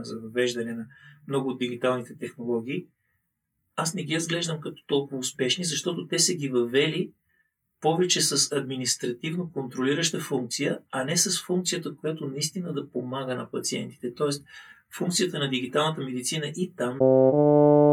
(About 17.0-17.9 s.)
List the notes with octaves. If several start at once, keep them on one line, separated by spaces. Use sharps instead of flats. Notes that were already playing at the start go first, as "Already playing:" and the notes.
Already playing: C3
D3